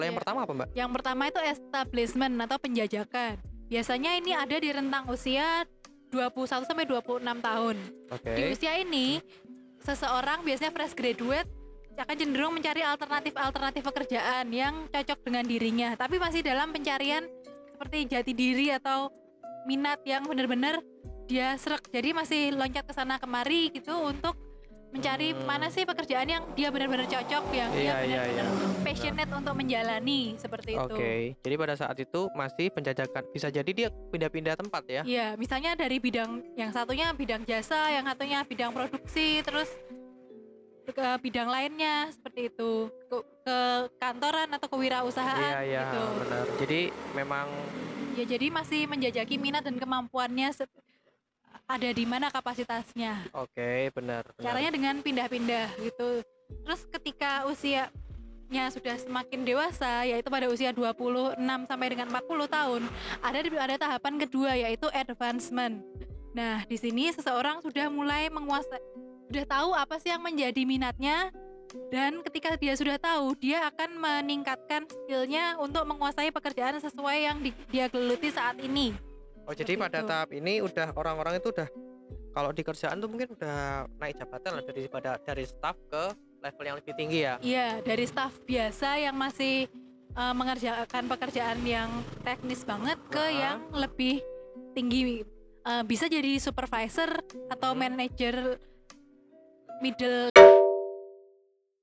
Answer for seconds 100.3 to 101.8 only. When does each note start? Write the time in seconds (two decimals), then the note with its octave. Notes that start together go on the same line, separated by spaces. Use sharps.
100.36 G4 B4 D5 E5 A#5